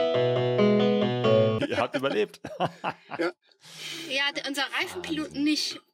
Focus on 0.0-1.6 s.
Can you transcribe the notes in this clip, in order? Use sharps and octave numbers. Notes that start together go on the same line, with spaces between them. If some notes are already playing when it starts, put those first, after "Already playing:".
Already playing: B3 E4
B2
B2
G#3
B3
B2
A2 C#4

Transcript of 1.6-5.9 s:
ihr habt überlebt. Ja. Ja, unser Reifenpilot nicht.